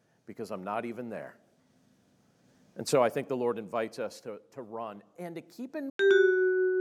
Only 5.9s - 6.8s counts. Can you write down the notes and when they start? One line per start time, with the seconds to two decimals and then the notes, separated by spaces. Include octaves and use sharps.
5.99 G4
6.11 F#4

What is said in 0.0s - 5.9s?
because I'm not even there. And so I think the Lord invites us to, to run and to keep in